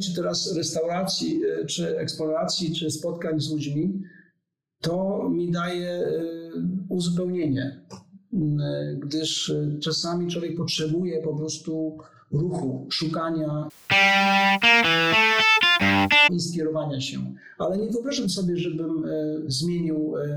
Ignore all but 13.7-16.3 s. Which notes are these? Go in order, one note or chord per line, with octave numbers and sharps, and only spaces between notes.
G3
A#3
E3
A3
A4
F4
G2
D4